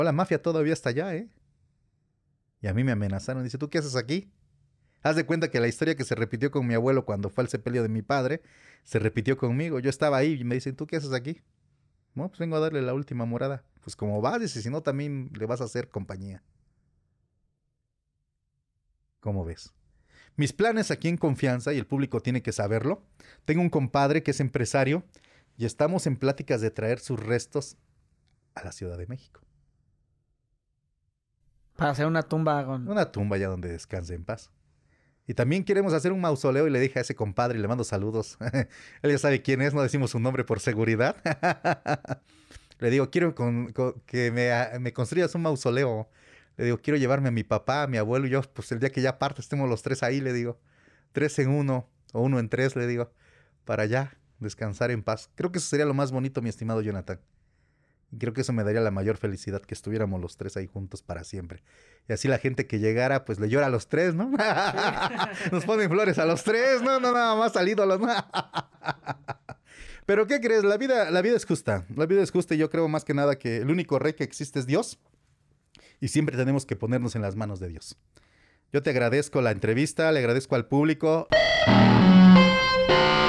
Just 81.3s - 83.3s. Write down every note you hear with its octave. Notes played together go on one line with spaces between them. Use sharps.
D#5 E5
A#2 G3
F#3
C5
F#4 C5